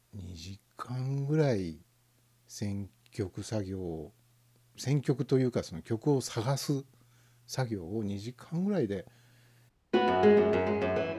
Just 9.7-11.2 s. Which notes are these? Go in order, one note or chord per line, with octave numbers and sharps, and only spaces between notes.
B3 F#4
F#2
G#3
F#2
F#2
G#3
F#2
E3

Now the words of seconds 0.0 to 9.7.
2時間ぐらい 選曲作業選曲というかその曲を探す 作業を2時間ぐらいで